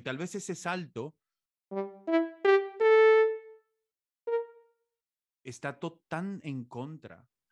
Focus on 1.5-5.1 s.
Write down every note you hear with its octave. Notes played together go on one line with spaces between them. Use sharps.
G3
E4
G4
A4
A#4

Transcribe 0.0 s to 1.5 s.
Y tal vez ese salto